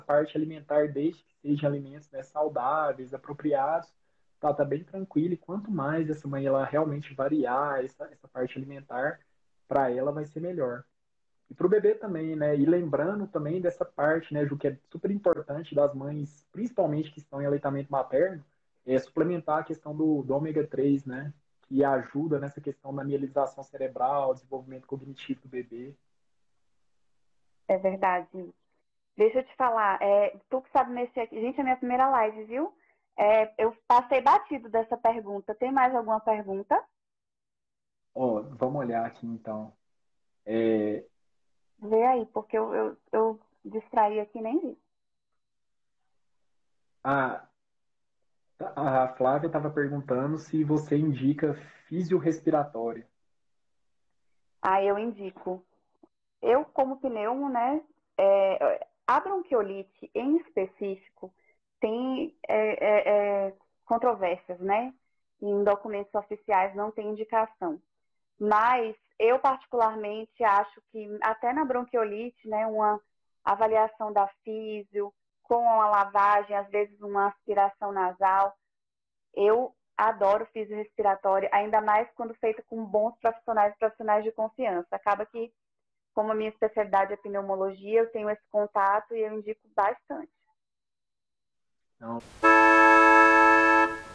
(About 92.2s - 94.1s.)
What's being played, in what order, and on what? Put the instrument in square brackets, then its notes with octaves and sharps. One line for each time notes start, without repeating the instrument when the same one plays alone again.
[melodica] E4 A4 C#5 A5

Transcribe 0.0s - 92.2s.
parte alimentar, desde que sejam alimentos né, saudáveis, apropriados, tá, tá bem tranquilo. E quanto mais essa mãe ela realmente variar essa, essa parte alimentar, para ela vai ser melhor. E para o bebê também, né? E lembrando também dessa parte, né, Ju, que é super importante das mães, principalmente que estão em aleitamento materno, é suplementar a questão do, do ômega 3, né? Que ajuda nessa questão da mielinização cerebral, desenvolvimento cognitivo do bebê. É verdade. Deixa eu te falar, é, tu que sabe mexer aqui. Gente, é a minha primeira live, viu? É, eu passei batido dessa pergunta. Tem mais alguma pergunta? Oh, vamos olhar aqui então. É, Vê aí, porque eu, eu, eu distraí aqui nem vi. A, a Flávia estava perguntando se você indica fisiorrespiratório. Ah, eu indico. Eu, como pneumo, né? É, A bronquiolite, em específico, tem é, é, é, controvérsias, né? Em documentos oficiais não tem indicação. Mas eu, particularmente, acho que até na bronquiolite, né, uma avaliação da físio, com uma lavagem, às vezes uma aspiração nasal, eu adoro físio respiratório, ainda mais quando feito com bons profissionais, profissionais de confiança. Acaba que, como a minha especialidade é pneumologia, eu tenho esse contato e eu indico bastante. Não,